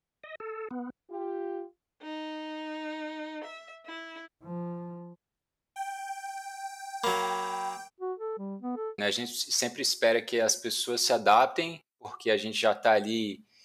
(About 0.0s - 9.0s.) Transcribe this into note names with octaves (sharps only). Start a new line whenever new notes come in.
D#5
A4
B3
F4 G4
D#4
E5
E4
F3
G5
F#3 A#3 B5 D6
F#4
A4
G3
B3
A4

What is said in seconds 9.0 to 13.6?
né? A gente sempre espera que as pessoas se adaptem, porque a gente já está ali